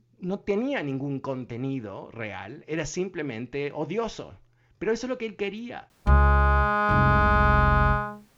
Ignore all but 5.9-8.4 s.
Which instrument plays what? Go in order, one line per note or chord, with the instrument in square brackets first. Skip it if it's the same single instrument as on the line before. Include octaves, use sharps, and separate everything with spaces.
[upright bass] C#2 [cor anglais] G#3
[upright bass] F1 C2